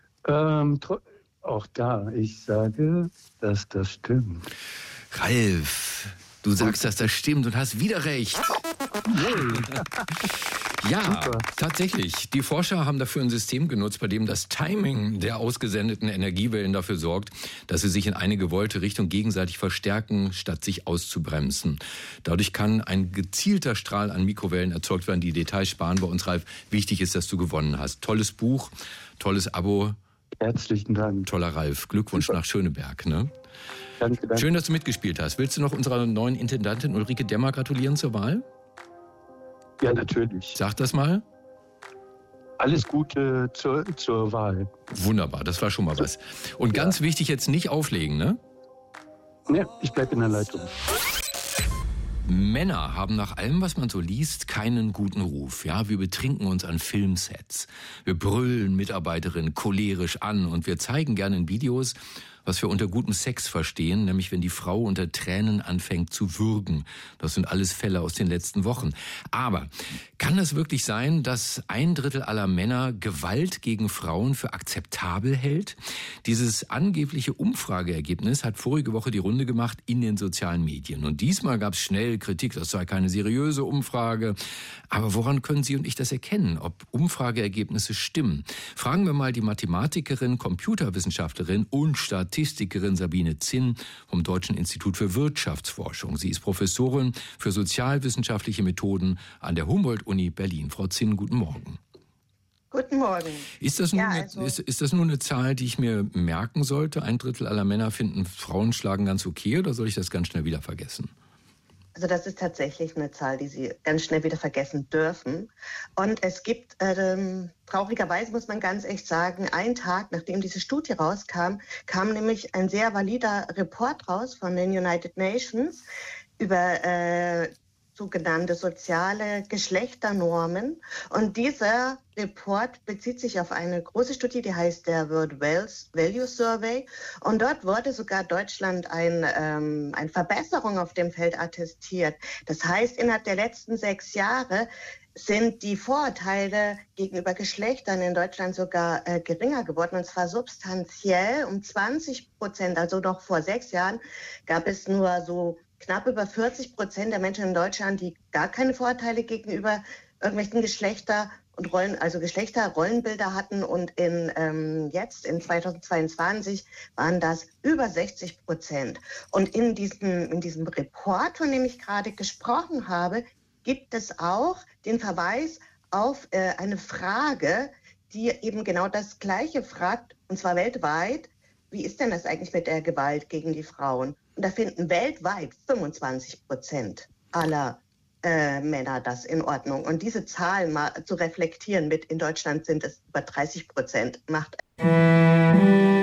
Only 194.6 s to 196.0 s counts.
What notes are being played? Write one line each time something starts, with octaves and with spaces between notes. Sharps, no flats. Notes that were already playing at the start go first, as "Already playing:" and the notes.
E3
G3